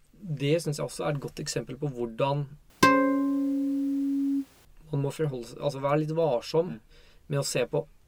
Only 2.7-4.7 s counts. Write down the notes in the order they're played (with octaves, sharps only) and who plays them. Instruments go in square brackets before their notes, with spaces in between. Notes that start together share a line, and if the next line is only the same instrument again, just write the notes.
[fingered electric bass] C#4 [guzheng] C5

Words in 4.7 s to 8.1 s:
man må forholde seg Altså være litt varsom Mm. med å se på